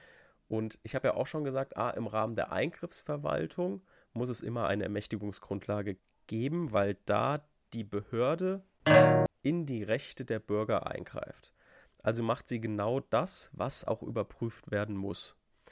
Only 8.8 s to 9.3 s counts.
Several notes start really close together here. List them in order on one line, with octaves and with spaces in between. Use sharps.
D#3 A#2 F#3